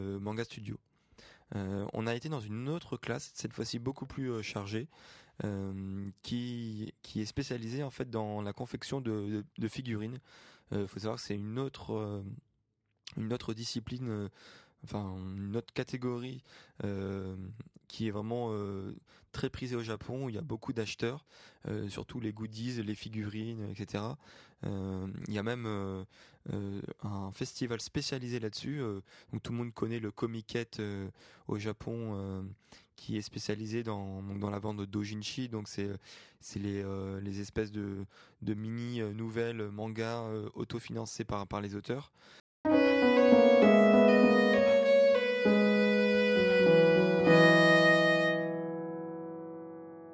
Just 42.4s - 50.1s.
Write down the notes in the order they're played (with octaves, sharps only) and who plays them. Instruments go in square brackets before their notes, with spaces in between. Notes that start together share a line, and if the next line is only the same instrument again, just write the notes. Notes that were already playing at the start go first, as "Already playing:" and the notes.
[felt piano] D#4
[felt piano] C#4 [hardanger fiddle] B4
[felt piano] B3
[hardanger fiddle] C#5
[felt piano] A#3
[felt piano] G#3 [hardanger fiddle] E5
[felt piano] B3
[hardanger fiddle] D#5
[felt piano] A#3
[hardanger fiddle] C#5
C#5
B4
[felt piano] G#3
F#3
F#3
E3
F#3
F#3
[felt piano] E3 [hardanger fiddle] D#5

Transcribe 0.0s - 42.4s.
Manga Studio. On a été dans une autre classe, cette fois-ci beaucoup plus chargée, qui qui est spécialisée en fait dans la confection de, figurines. Il faut savoir que c'est une autre discipline enfin une autre catégorie euh, qui est vraiment euh, très prisée au Japon. Où il y a beaucoup d'acheteurs, euh, surtout les goodies, les figurines, etc. Euh, il y a même euh, un festival spécialisé là-dessus. donc tout le monde connaît le Comiket au Japon qui est spécialisé dans dans la vente de dojinshi donc c'est c'est les euh, les espèces de de mini euh, nouvelles mangas euh, autofinancées par par les auteurs